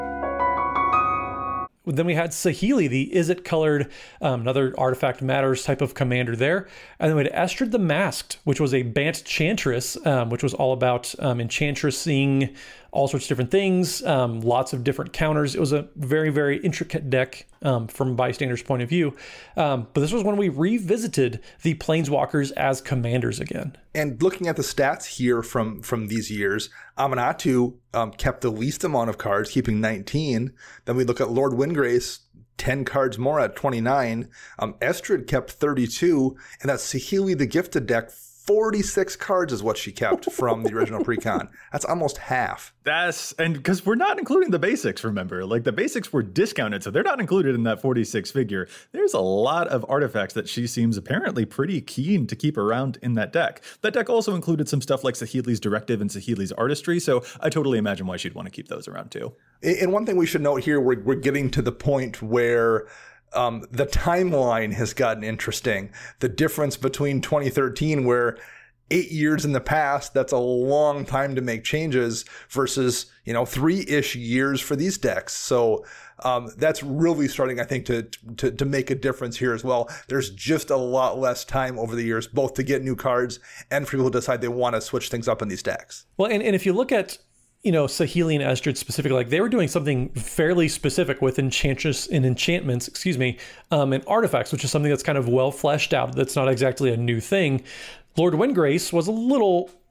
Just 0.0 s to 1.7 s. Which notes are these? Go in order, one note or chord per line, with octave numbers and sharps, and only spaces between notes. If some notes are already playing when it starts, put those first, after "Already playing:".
Already playing: C#2 B4 F5 F#5
C#5
B5
C#6
C#6
D#6